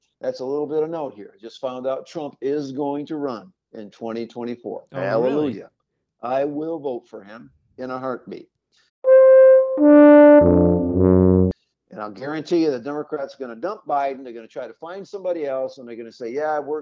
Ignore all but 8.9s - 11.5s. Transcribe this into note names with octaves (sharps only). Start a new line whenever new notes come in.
C5
D4
F2
F#2